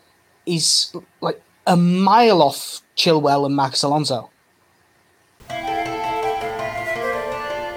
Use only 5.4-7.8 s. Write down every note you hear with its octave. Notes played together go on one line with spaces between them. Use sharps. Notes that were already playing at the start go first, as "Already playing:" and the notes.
E4 F5
A4 G5
F5
A4
E4 F5
F5
E4 G5
A2 F5
F4 E5
F4 F5
E5
A#3
C5
A3 D5
D4
F4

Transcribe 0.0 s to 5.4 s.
he's like a mile off Chilwell and Marcos Alonso.